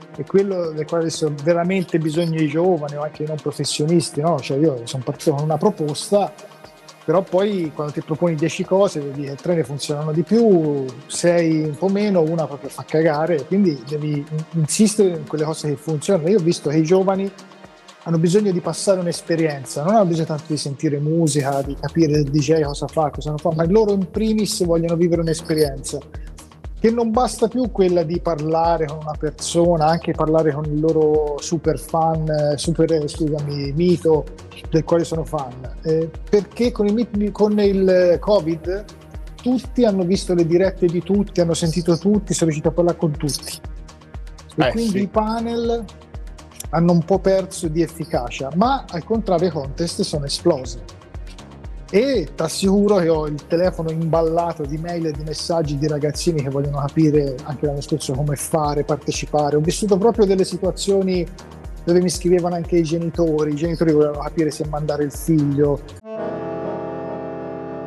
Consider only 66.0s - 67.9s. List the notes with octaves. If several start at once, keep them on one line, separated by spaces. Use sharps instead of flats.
A3
F2 C3 E3 G#3 A#3
F#3 G#3
F#3 G#3
G3
G3